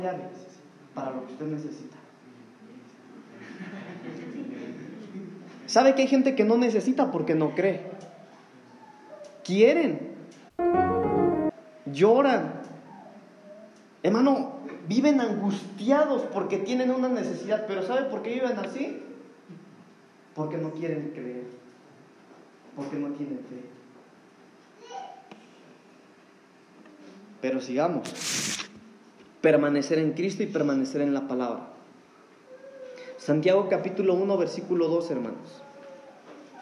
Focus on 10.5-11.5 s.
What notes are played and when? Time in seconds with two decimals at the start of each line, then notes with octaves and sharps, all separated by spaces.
10.59 F4
10.73 F#2 F#4
10.89 A#4
11.03 D3 F#3 G#4
11.18 F4
11.32 D#4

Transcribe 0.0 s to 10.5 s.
llave. para lo que usted necesita. ¿Sabe que hay gente que no necesita porque no cree? Quieren,